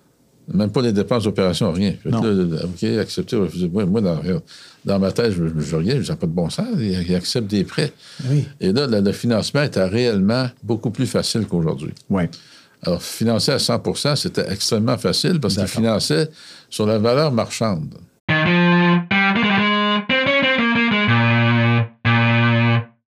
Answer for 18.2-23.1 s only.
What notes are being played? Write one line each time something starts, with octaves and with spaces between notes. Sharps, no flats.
D#3
F3
G3
A#3
G#3
G3
G#3
C4
C#4
C4
A#3
A#3
G#3
A#2
A#2